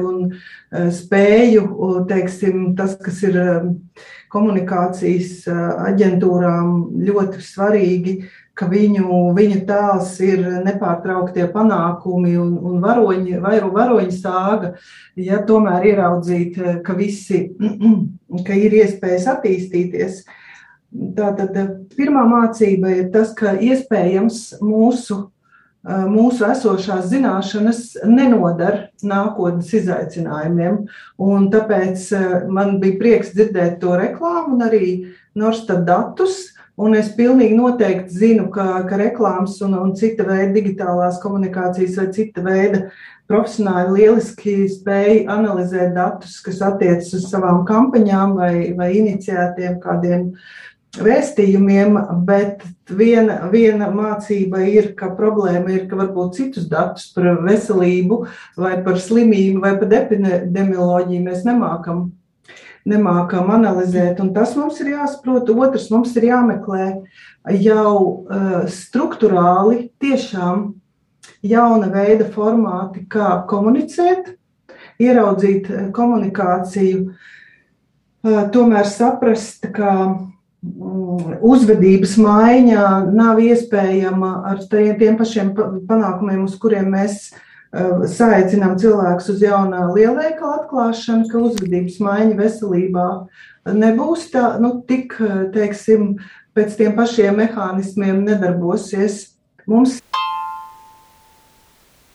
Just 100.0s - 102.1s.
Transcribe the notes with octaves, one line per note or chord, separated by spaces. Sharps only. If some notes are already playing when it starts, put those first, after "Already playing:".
A5 C6 D#6 F6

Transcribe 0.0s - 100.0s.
un spēju, teiksim, tas, kas ir komunikācijas aģentūrām ļoti svarīgi, ka viņu, viņu tēls ir nepārtrauktie panākumi un, un varoņi, vai varoņi sāga, ja tomēr ieraudzīt, ka visi, ka ir iespējas attīstīties. Tātad pirmā mācība ir tas, ka iespējams mūsu mūsu esošās zināšanas nenodara nākotnes izaicinājumiem. Un tāpēc man bija prieks dzirdēt to reklāmu un arī Norstat datus. Un es pilnīgi noteikti zinu, ka, ka reklāmas un, un cita veida digitālās komunikācijas vai cita veida profesionāli lieliski spēja analizēt datus, kas attiecas uz savām kampaņām vai, vai iniciētiem kādiem vēstījumiem, bet viena, viena mācība ir, ka problēma ir, ka varbūt citus datus par veselību vai par slimību vai par epidemioloģiju mēs nemākam nemākam analizēt. Un tas mums ir jāsaprot. Otrs, mums ir jāmeklē jau uh, struktūrāli tiešām jauna veida formāti, kā komunicēt, ieraudzīt komunikāciju, uh, tomēr saprast, ka uzvedības maiņa nav iespējama ar tiem pašiem panākumiem, uz kuriem mēs Eh, saaicinām cilvēkus uz jaunā lielveikala atklāšanu, ka uzvedības maiņa veselībā nebūs tā, nu, tik, eh, teiksim, pēc tiem pašiem mehānismiem nedarbosies. Mums